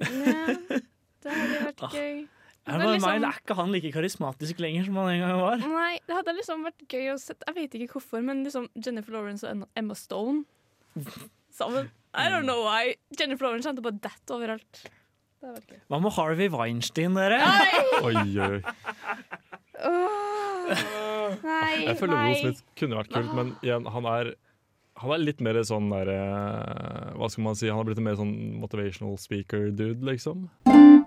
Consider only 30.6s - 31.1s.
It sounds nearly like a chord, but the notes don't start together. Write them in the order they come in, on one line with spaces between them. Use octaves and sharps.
C4 F5 D4